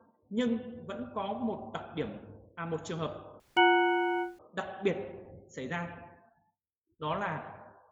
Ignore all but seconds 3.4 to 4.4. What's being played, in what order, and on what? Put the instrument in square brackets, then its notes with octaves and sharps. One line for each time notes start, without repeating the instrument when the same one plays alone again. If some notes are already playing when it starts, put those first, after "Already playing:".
[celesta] F4 F#5 A#5 F#6 C#7 F#7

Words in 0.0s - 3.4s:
nhưng vẫn có một đặc điểm à một trường hợp